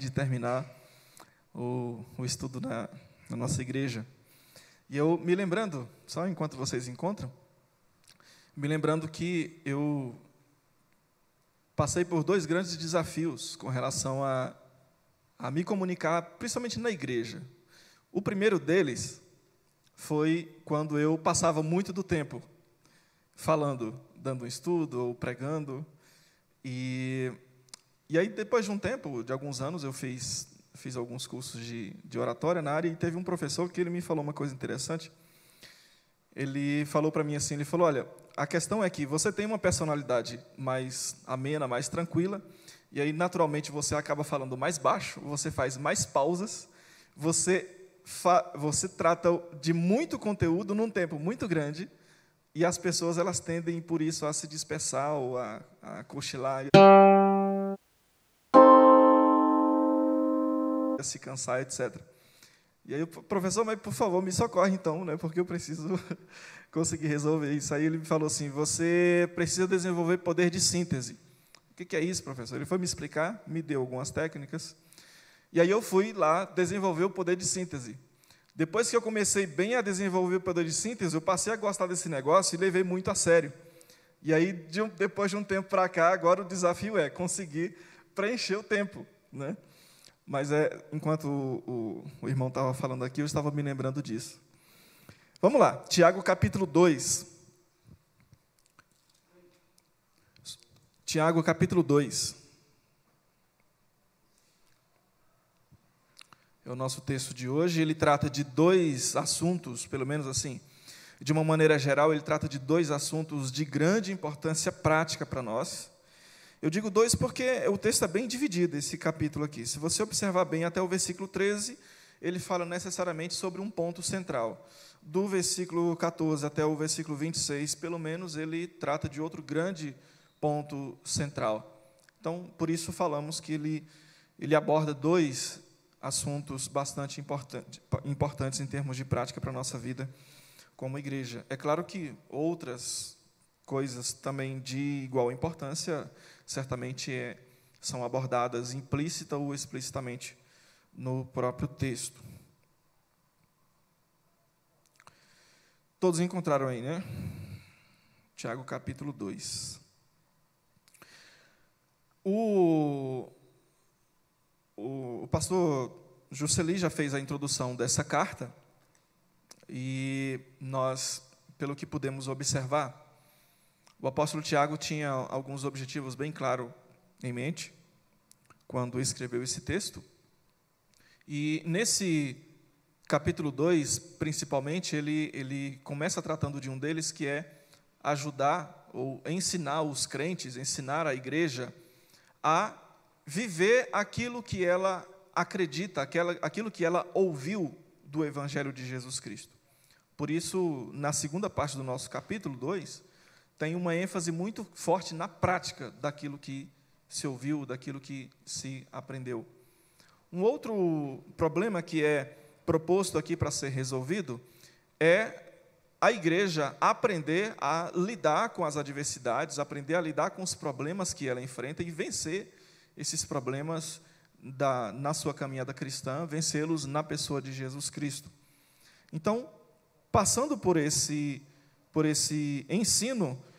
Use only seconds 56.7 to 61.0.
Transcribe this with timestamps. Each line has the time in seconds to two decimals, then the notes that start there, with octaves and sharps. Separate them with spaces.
56.74 G3
58.54 C4 D#4 A4 C6